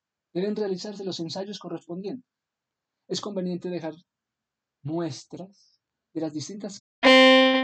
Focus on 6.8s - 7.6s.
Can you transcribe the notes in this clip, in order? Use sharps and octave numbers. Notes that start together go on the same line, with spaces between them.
C4